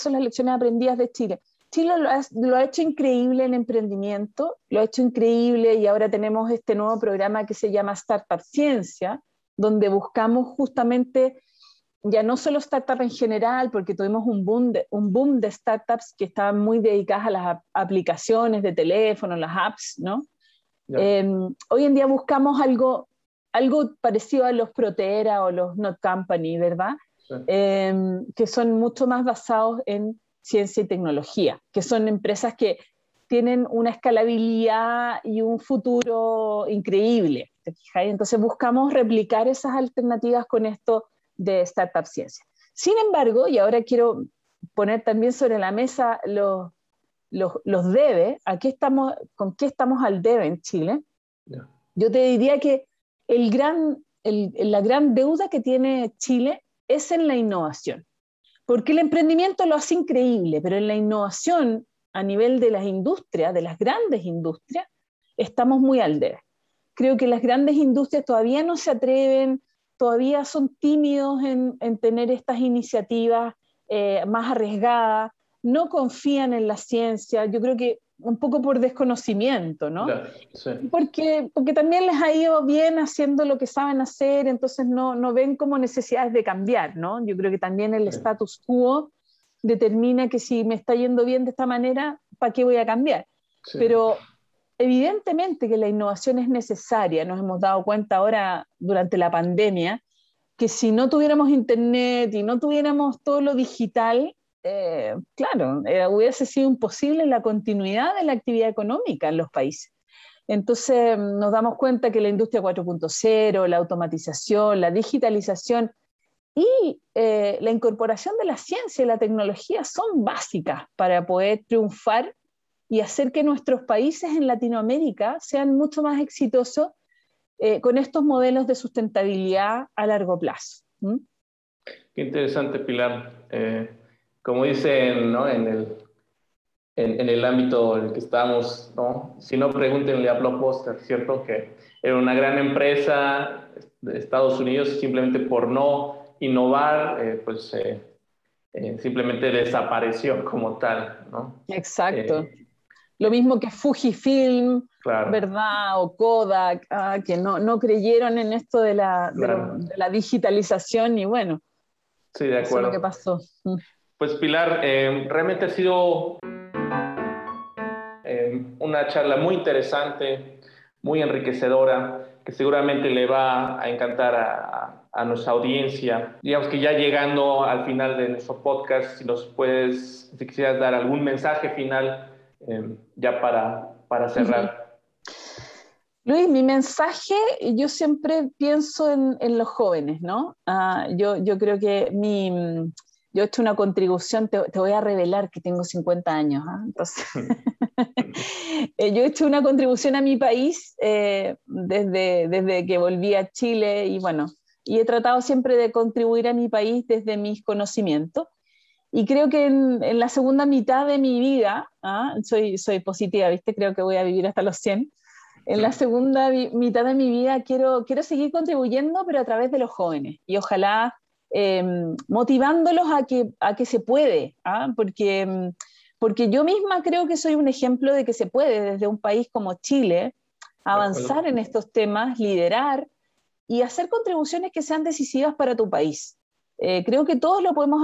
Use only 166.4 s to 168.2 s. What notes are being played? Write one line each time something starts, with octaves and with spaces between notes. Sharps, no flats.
F#3
D3 A3 C4 E4
C#3 B4 G5 A5 D6
G#2 A3 F#4
C#6
A3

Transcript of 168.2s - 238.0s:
eh, una charla muy interesante, muy enriquecedora, que seguramente le va a encantar a, a, nuestra audiencia. Digamos que ya llegando al final de nuestro podcast, si nos puedes, si quisieras dar algún mensaje final eh, ya para, para cerrar. Luis, mi mensaje, yo siempre pienso en, los jóvenes, ¿no? Ah, yo, yo, creo que mi, yo he hecho una contribución, te, voy a revelar que tengo 50 años, ¿ah? entonces, eh, yo he hecho una contribución a mi país eh, desde, desde que volví a Chile y bueno, y he tratado siempre de contribuir a mi país desde mis conocimientos. y creo que en, la segunda mitad de mi vida, ¿ah? soy, soy positiva, ¿viste? Creo que voy a vivir hasta los 100. En la segunda mitad de mi vida quiero, quiero seguir contribuyendo, pero a través de los jóvenes. Y ojalá em, motivándolos a que, a que se puede, ¿ah? porque, em, porque yo misma creo que soy un ejemplo de que se puede desde un país como Chile avanzar en estos temas, liderar y hacer contribuciones que sean decisivas para tu país. Eh, creo que todos lo podemos